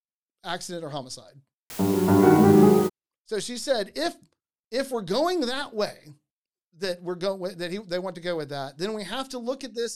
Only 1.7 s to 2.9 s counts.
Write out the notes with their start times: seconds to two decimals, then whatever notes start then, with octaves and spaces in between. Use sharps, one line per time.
1.79 G2
1.93 F#3
2.08 G2
2.23 D#3 F#4
2.38 G#2
2.43 G4
2.53 F#3
2.63 G#4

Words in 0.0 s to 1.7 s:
accident, or homicide.